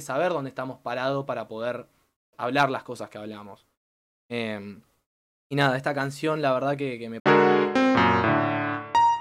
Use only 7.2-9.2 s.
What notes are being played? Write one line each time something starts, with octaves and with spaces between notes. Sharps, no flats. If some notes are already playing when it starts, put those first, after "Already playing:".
D3 G#3 F#4 G#4 A#4
C4
F#2 A#2
A2 D3
A#5